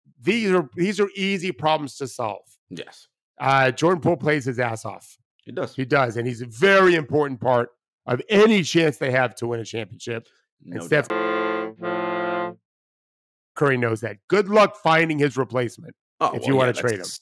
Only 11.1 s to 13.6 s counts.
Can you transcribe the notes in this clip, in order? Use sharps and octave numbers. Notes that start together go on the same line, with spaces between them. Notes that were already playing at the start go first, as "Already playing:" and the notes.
Already playing: A2 F3
A2 F3